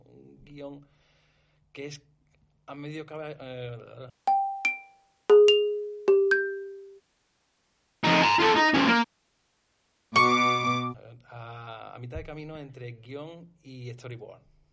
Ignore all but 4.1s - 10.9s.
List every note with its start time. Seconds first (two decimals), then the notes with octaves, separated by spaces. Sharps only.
4.27 G5
4.65 D7
5.30 G#4
5.48 F7
6.08 G4
6.31 G6
8.04 F2 D#4
8.23 G#5 A#5
8.40 F4 A4
8.56 D#4
8.74 F3 C#4
8.87 A#3
10.16 B2 C#6 D6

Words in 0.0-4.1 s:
un guion que es a medio eh,